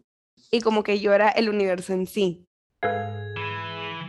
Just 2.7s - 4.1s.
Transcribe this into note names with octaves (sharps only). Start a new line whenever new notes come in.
G#2 G#4 A4 B4 F5 G#6
E3